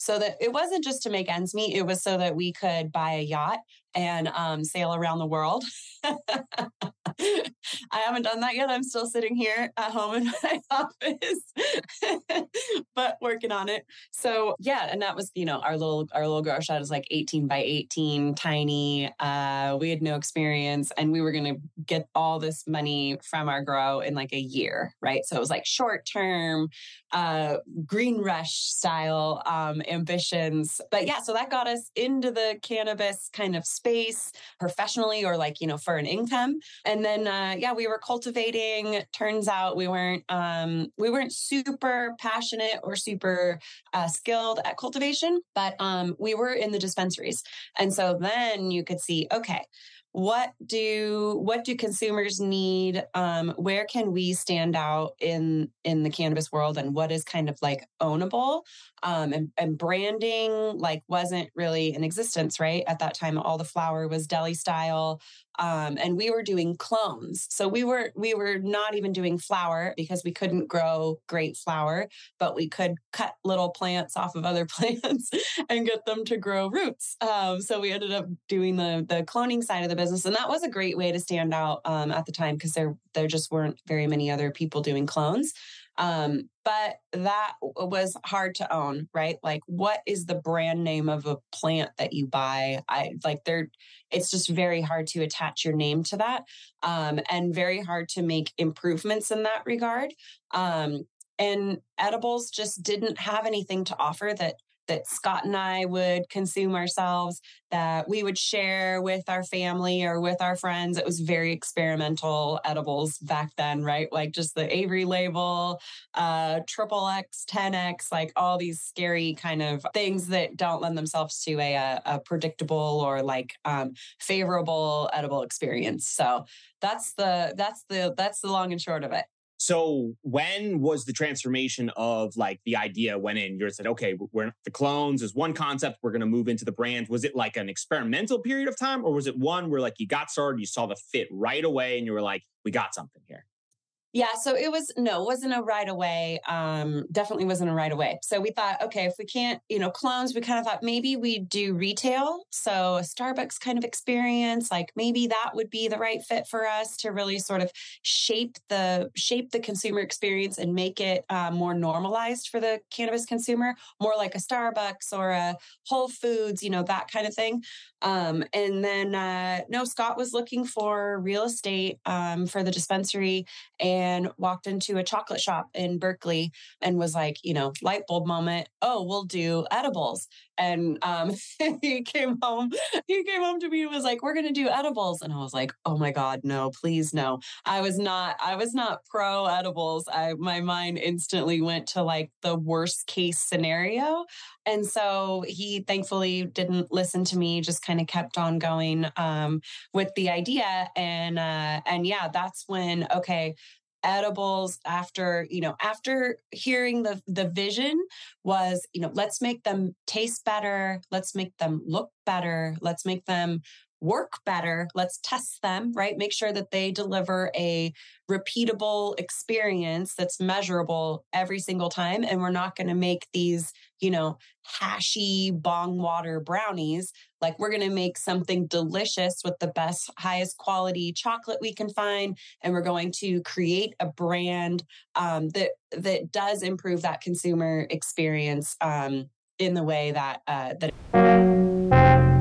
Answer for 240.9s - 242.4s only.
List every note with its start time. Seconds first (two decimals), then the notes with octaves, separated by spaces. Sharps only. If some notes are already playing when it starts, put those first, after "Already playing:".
241.14 F#3 A#3
241.53 F#3
241.91 F1 C4